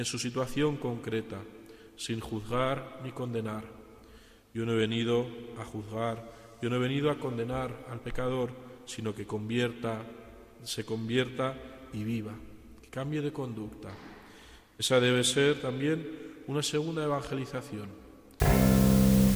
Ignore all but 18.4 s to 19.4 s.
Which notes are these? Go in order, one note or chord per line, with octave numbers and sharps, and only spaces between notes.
G1 C2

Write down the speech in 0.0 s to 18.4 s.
su situación concreta, sin juzgar ni condenar. Yo no he venido a juzgar, yo no he venido a condenar al pecador, sino que convierta, se convierta y viva, que cambie de conducta. Esa debe ser también una segunda evangelización